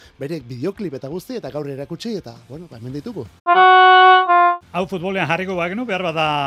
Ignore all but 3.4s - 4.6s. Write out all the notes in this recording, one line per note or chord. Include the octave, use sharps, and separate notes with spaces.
F4
F#4
F4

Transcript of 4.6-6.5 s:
Hau futbolean jarriko bagenu, behar bada